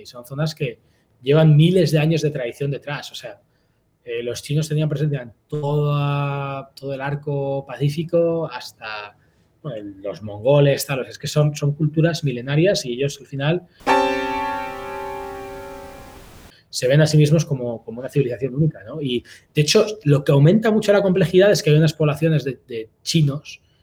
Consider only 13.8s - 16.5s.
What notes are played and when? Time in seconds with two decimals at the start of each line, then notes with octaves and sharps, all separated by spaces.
13.87 C4 C#4 G4 C#5 A5